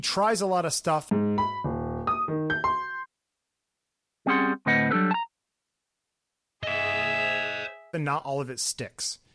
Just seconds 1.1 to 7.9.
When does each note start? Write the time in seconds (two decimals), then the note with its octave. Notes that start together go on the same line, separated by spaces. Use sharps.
1.11 G#2
1.38 B5
1.64 D#1
2.07 D#6
2.28 D#3
2.50 G6
2.64 C6
4.26 G3 C4 C#4 G#4 F#5 C6
4.66 D2 A2 C4 B4 D#5 F#5
4.91 F#3 G3 D4 A4 B4
5.11 A5 A#5
6.63 G#4 C5 D#5 E5